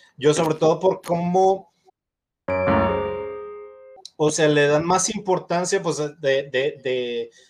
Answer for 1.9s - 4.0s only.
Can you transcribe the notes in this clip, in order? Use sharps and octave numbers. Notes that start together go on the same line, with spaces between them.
F#2 C#5 D7
C#2 F#2 A2 A#5 D6
G#4 C5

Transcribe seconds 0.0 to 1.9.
yo, sobre todo por cómo,